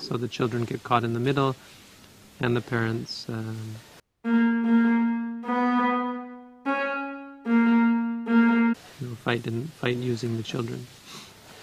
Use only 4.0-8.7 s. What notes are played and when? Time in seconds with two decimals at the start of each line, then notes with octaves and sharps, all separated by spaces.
4.25 A#3
4.64 A#3
5.45 B3
6.66 C#4
7.47 A#3
8.27 A#3